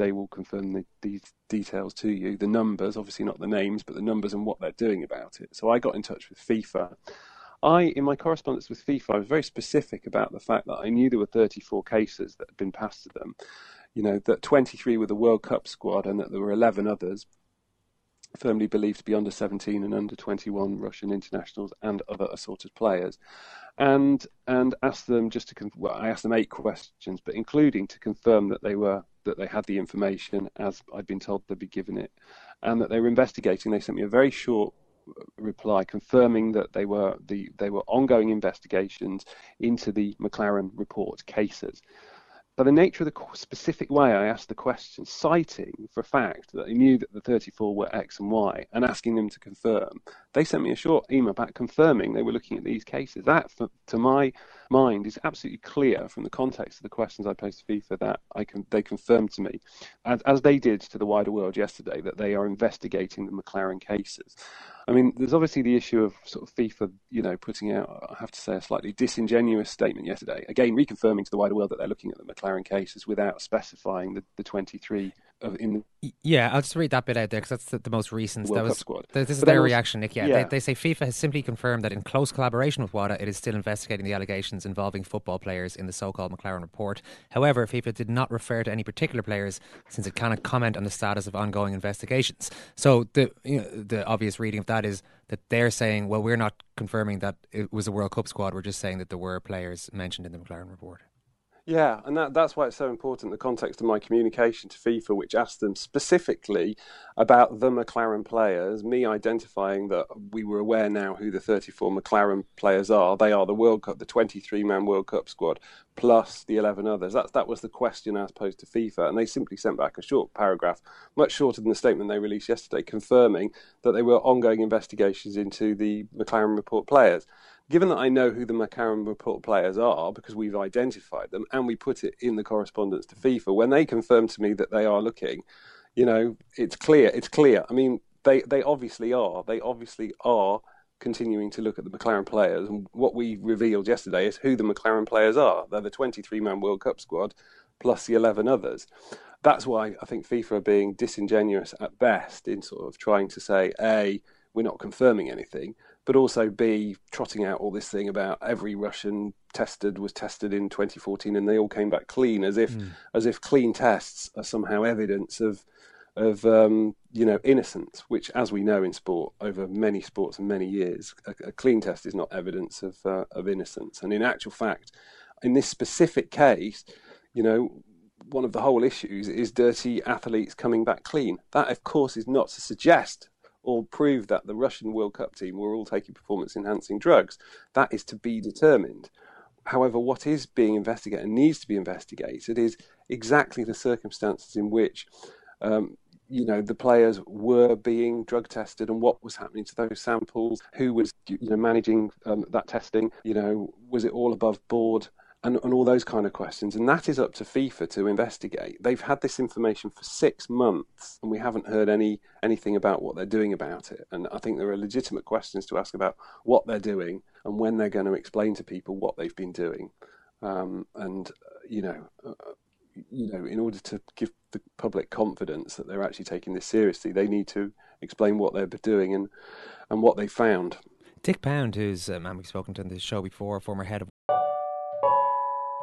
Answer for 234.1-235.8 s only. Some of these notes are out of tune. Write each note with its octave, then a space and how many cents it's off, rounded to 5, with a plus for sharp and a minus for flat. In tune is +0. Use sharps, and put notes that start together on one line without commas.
D5 +0 F#5 +0
C#5 +15 G#5 +40 B5 +0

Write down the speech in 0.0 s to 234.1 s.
They will confirm the, these details to you. The numbers, obviously not the names, but the numbers and what they're doing about it. So I got in touch with FIFA. I, in my correspondence with FIFA, I was very specific about the fact that I knew there were 34 cases that had been passed to them. You know, that 23 were the World Cup squad and that there were 11 others firmly believed to be under 17 and under 21 Russian internationals and other assorted players, and and asked them just to well, I asked them eight questions, but including to confirm that they were that they had the information as I'd been told they'd be given it, and that they were investigating. They sent me a very short uh, reply confirming that they were the they were ongoing investigations into the McLaren report cases. By the nature of the specific way I asked the question, citing for a fact that I knew that the 34 were X and Y and asking them to confirm, they sent me a short email back confirming they were looking at these cases. That, for, to my mind, is absolutely clear from the context of the questions I posed to FIFA that I can, they confirmed to me, as, as they did to the wider world yesterday, that they are investigating the McLaren cases. I mean, there's obviously the issue of sort of FIFA, you know, putting out, I have to say, a slightly disingenuous statement yesterday. Again, reconfirming to the wider world that they're looking at the McLaren cases without specifying the, the 23 in the... Yeah, I'll just read that bit out there because that's the, the, most recent. World that was, squad. This is but their reaction, Nick. Yeah, yeah. They, they, say FIFA has simply confirmed that in close collaboration with WADA, it is still investigating the allegations involving football players in the so-called McLaren report. However, FIFA did not refer to any particular players since it cannot comment on the status of ongoing investigations. So the you know, the obvious reading of that is that they're saying, well, we're not confirming that it was a World Cup squad. We're just saying that there were players mentioned in the McLaren report. Yeah, and that, that's why it's so important the context of my communication to FIFA, which asked them specifically about the McLaren players, me identifying that we were aware now who the 34 McLaren players are. They are the World Cup, the 23 man World Cup squad, plus the 11 others. That, that was the question as posed to FIFA, and they simply sent back a short paragraph, much shorter than the statement they released yesterday, confirming that they were ongoing investigations into the McLaren report players given that I know who the McLaren report players are because we've identified them and we put it in the correspondence to FIFA, when they confirm to me that they are looking, you know, it's clear. It's clear. I mean, they they obviously are. They obviously are continuing to look at the McLaren players. And what we revealed yesterday is who the McLaren players are. They're the 23 man World Cup squad plus the 11 others. That's why I think FIFA are being disingenuous at best in sort of trying to say, A, we're not confirming anything, but also B, trotting out all this thing about every Russian tested was tested in 2014 and they all came back clean, as if mm. as if clean tests are somehow evidence of of um, you know innocence, which, as we know in sport over many sports and many years, a, a clean test is not evidence of uh, of innocence. And in actual fact, in this specific case, you know, one of the whole issues is dirty athletes coming back clean. That, of course, is not to suggest or prove that the Russian World Cup team were all taking performance enhancing drugs. That is to be determined. However, what is being investigated and needs to be investigated is exactly the circumstances in which um, you know the players were being drug tested and what was happening to those samples who was you know managing um, that testing you know was it all above board and, and all those kind of questions. And that is up to FIFA to investigate. They've had this information for six months, and we haven't heard any anything about what they're doing about it. And I think there are legitimate questions to ask about what they're doing and when they're going to explain to people what they've been doing. Um, and uh, you know, uh, you know, in order to give the public confidence that they're actually taking this seriously, they need to explain what they're doing and and what they found. Dick Pound, who's a man we've spoken to in the show before, former head of